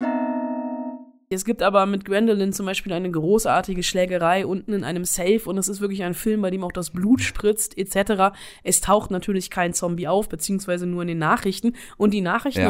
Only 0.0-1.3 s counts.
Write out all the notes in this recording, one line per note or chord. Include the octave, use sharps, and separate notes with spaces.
B3 C4 D#4 D#5 E5 A#5